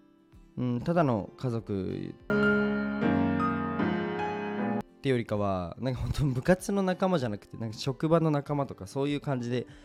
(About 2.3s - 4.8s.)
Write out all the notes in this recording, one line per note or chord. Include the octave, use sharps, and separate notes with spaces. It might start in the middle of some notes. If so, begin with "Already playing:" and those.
Already playing: C#2 C#3 G#3 F6
F6
F#2 D#3 A#3
D#6
G#2 F3 G#3
G#5
A#2 G#3 B3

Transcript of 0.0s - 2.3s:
うん、ただの家族